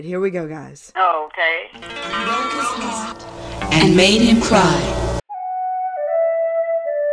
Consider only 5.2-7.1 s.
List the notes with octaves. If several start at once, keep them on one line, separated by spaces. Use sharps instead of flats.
G#5
F#5
D5
E5
D5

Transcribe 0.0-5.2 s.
Here we go, guys. Oh, okay. and made him cry.